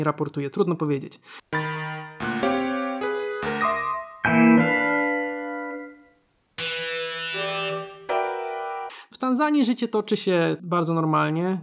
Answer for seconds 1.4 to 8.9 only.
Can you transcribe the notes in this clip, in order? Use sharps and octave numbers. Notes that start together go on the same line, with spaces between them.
D#3 B5 A6
D2 A#2 F#6
C4 G4 C#5 F5
G#4 B4
D2 A#4
E5 C6 D6 D#6 A#6
E3 A#3 E4 G#5 G6
D4 B4 F5
E3 B4
G4 D5
F#4 A#4 B4 D5 E5 G5